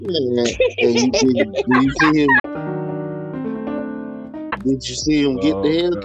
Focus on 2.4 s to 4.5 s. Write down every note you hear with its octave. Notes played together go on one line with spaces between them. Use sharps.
D4
D#3
F#3
D4
C4
A3
C4
D4
D4
D#4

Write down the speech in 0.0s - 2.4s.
Yeah. And you, did, did you see him?